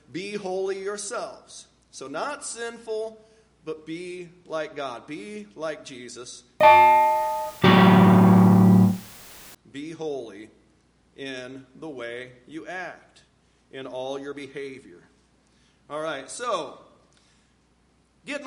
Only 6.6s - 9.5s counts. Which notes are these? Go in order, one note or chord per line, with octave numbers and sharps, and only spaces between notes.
D#5 A5
A2 F#3 F#4 G4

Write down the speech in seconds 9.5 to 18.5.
Be holy in the way you act in all your behavior. All right, so getting